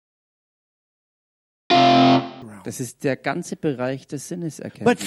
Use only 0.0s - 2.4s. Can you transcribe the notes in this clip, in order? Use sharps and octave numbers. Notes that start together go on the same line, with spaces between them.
C3 F4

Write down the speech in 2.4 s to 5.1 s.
realm. Das ist der ganze Bereich des But Sinneserkenntnisses.